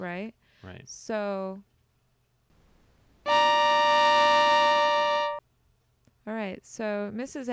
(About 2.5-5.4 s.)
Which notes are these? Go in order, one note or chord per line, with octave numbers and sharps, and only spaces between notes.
D5 A#5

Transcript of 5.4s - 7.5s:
all right. So, Mrs.